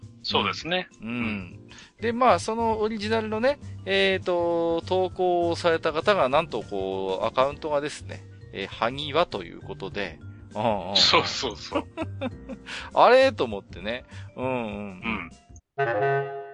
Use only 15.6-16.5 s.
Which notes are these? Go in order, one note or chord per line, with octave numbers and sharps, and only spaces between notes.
C#3
A#2
G#2
C#3